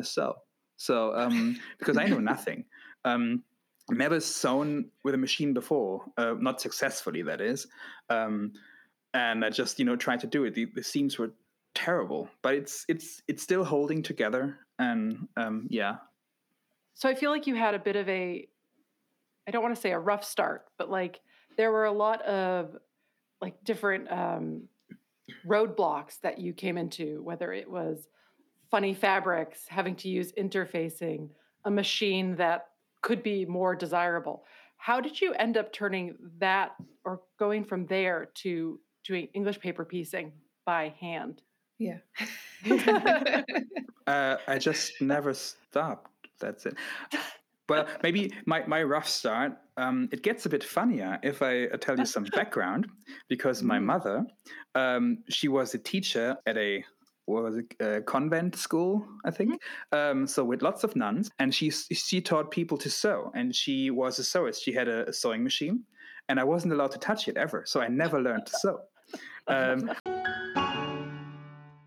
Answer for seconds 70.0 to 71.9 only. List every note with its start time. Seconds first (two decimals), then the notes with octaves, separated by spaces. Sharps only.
70.06 F#4
70.25 F#6 G#6
70.55 F#3 C#4 G#5 C#6 D#7 F7
70.75 D3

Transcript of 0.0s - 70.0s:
sew. So, um, because I know nothing. Um, never sewn with a machine before, uh, not successfully, that is. Um, and I just, you know, tried to do it. The, the, seams were terrible, but it's it's it's still holding together. And um, yeah. So I feel like you had a bit of a, I don't want to say a rough start, but like there were a lot of like different um, roadblocks that you came into, whether it was funny fabrics, having to use interfacing, a machine that could be more desirable. How did you end up turning that or going from there to doing English paper piecing by hand? Yeah. uh, I just never stopped. That's it. Well, maybe my, my rough start, um, it gets a bit funnier if I tell you some background, because my mm. mother, um, she was a teacher at a what was it, a convent school, I think. Mm-hmm. Um, so with lots of nuns, and she she taught people to sew, and she was a sewist. She had a, a sewing machine, and I wasn't allowed to touch it ever, so I never learned to sew. Um,